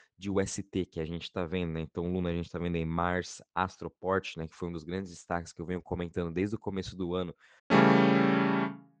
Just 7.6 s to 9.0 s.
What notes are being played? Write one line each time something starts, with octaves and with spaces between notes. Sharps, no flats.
C#3 E3 G3 A3 C#4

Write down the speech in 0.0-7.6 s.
de UST que a gente está vendo, né? Então, Luna, a gente está vendo em Mars, Astroport, né? Que foi um dos grandes destaques que eu venho comentando desde o começo do ano,